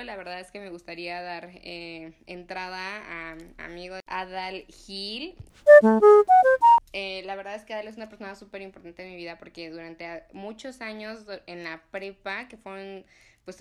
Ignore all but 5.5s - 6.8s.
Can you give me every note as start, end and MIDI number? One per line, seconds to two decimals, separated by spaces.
5.67 5.78 74
5.82 6.01 57
6.01 6.20 68
6.29 6.41 78
6.44 6.55 72
6.62 6.74 82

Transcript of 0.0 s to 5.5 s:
la verdad es que me gustaría dar eh, entrada a, amigo Adal Gil.